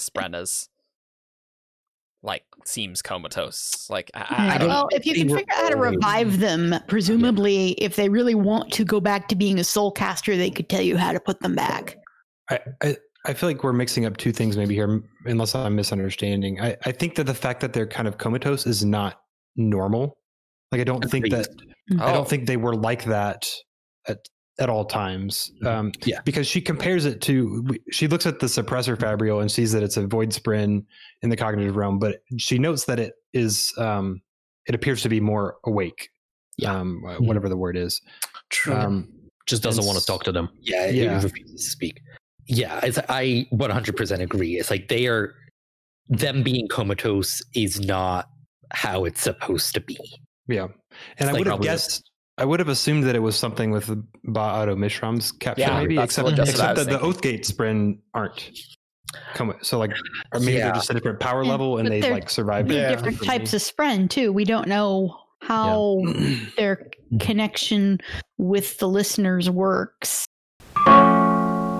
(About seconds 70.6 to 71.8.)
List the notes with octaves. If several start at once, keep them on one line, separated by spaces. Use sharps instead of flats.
D6
F3 A3 C#4 F#4 C#5 C#6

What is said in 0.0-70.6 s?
Spren is like seems comatose. Like I, I, I don't well, if you can figure out how to revive them, presumably, if they really want to go back to being a soul caster, they could tell you how to put them back. I, I, I feel like we're mixing up two things maybe here, unless I'm misunderstanding. I, I think that the fact that they're kind of comatose is not normal. Like I don't think Agreed. that I Oh. don't think they were like that at at all times. Um, Yeah. because she compares it to she looks at the suppressor fabrial and sees that it's a void spren in the cognitive realm, but she notes that it is um, it appears to be more awake. Yeah. Um, whatever the word is. True. Um, Just doesn't want to talk to them. Yeah, Yeah. it refuses to speak. Yeah, it's, I 100% agree. It's like they are, them being comatose is not how it's supposed to be. Yeah, and I like would have guessed. I would have assumed that it was something with the Ba-Ado-Mishram's capture, Yeah, maybe. Except, what- that's what I except was that the thinking. Oathgate Spren aren't. Come so like, or maybe Yeah. they're just a different power Yeah, level and but they like survive. Yeah. different types of spren too. We don't know how their connection with the listeners works,